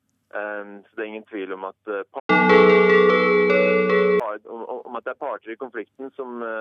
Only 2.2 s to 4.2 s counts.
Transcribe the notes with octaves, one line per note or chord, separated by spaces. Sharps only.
F#3 B3 D#4 A4
G#4 B4
A4
G#4
G#4 B4
A4 C#5
G#4 B4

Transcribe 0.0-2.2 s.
Eh, så det er ingen tvil om at,